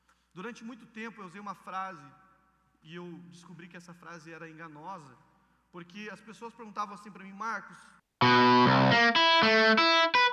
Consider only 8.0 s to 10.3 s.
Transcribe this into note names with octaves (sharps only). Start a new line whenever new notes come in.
B2
C2
A#3
E4
A3
E4
B4